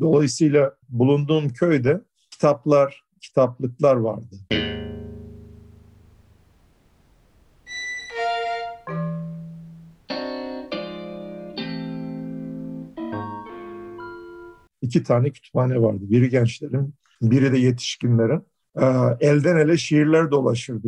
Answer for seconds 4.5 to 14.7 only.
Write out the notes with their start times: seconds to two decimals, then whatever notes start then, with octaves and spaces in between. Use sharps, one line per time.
4.51 D#2 G#2
7.68 B6
8.12 A#4 F5
8.87 E3 G4 D5
10.10 C4 D4 D#4 F#4
10.72 F3 G#3 D#4 F4 C5 D5
11.58 E3 A3 C4 G4
12.97 A#3 E4 D#5 E5
13.12 G#2 A#5 C#6 G6
13.46 F4 A4
13.98 B5 F6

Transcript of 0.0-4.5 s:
Dolayısıyla bulunduğum köyde kitaplar, kitaplıklar vardı.